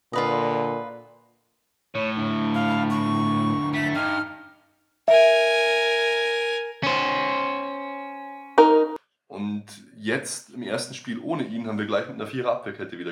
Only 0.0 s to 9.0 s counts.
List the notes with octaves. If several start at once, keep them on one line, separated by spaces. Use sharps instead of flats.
A#2 D3 F4 B4 D#5
A2 C#5
D3 E4
F5
C#6
A3 B6
G2 D#4 F6
A#4 E5 G#5
C#4 C5
D#4 A#4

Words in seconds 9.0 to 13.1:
Und jetzt im ersten Spiel ohne ihn haben wir gleich mit einer Vierer Abwehrkette wieder